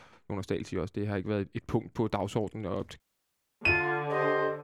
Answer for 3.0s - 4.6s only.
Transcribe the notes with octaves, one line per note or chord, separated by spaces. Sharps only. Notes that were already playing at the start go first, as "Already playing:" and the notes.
D3 F4 D#7
G4 A4 C5 D#5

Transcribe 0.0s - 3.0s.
Jonas Dahl siger også, at det har ikke været et punkt på dagsordenen op til